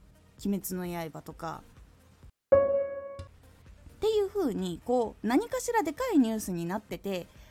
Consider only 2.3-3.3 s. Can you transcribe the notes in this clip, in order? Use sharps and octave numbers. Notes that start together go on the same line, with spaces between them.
C#5